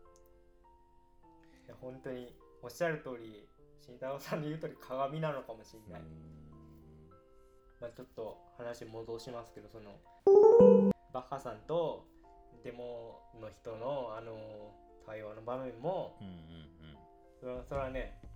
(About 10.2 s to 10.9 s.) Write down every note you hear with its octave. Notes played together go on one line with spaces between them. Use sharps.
G4
G#4
A4
A#4
G3 B4